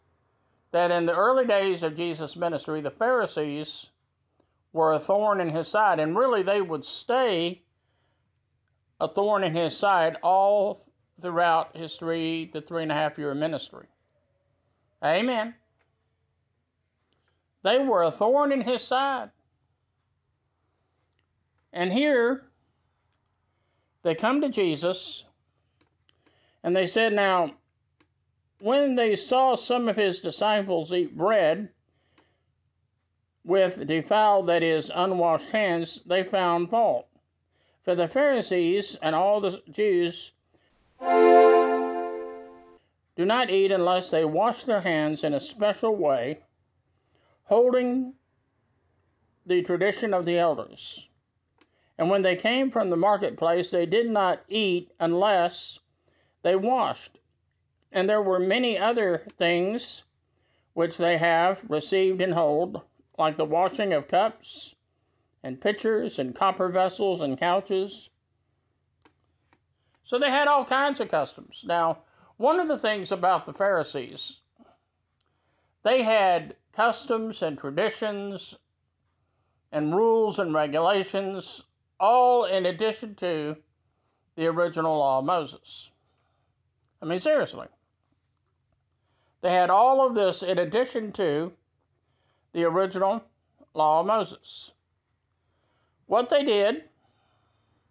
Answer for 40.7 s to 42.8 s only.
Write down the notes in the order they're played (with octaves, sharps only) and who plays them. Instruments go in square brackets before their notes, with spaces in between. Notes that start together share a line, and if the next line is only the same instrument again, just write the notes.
[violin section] C4 F4 A4